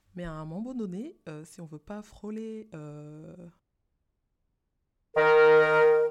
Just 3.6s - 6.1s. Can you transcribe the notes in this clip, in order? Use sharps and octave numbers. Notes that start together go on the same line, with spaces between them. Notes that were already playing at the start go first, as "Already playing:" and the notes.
D#3 A#4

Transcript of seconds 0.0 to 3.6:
Mais à un moment donné, si on veut pas frôler le